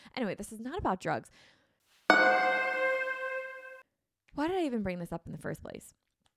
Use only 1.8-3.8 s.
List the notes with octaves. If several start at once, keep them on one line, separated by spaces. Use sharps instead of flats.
C5 F#5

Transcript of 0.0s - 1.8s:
Anyway, this is not about drugs.